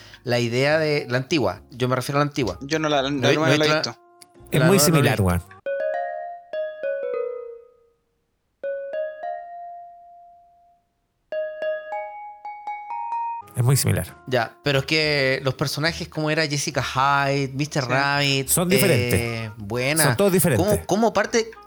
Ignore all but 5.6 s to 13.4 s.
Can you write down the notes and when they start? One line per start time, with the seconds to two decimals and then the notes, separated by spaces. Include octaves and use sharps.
5.66 C#5
5.80 D#5
5.94 F5
6.53 D#5
6.83 C#5
7.03 B4
7.14 A#4
8.64 C#5
8.93 D#5
9.23 F5
11.32 D#5
11.62 D#5
11.92 G#5
12.45 G#5
12.67 G#5
12.90 A#5
13.12 A#5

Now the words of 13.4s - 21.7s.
Es muy similar. Ya, pero es que los personajes como era Jessica Hyde, Mr. Sí. Rabbit, Son diferentes. eh, buena. Son todos diferentes. ¿Cómo, cómo parte,